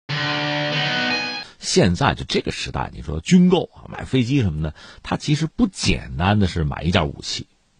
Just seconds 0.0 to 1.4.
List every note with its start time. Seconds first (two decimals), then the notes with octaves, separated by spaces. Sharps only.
0.10 D2
0.72 B3 D#4
1.11 G#5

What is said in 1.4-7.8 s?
现在就这个时代，你说军购啊，买飞机什么的，它其实不简单的是买一件武器，